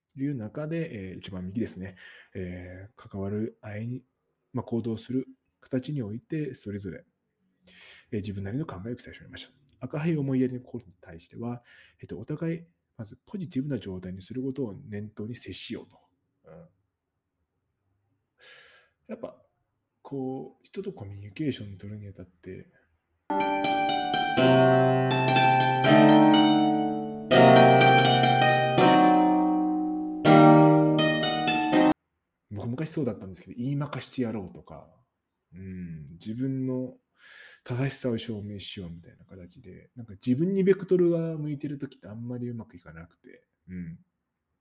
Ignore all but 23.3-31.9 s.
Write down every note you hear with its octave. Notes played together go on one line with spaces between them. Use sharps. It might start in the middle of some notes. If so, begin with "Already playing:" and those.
Already playing: G3 D4
G5
G5
F#5
G5
C3 F#3 C4
A5
G5
A5
G5
D3 A3 D#4 G5
G5
F#5
C3 F#3 A#3 D#5
G5
G5
G5
F#5
G5
D#5
F#3 C4 D#4 D5
D#3 G3 A#3
D#5
F#5
A5
F#3 C4 D#4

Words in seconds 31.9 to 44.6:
僕昔そうだったんですけど、言いまかしてやろうとか、うん、自分の正しさを証明しようみたいな形で、なんか自分にベクトルが向いてるときってあんまりうまくいかなくて、うん。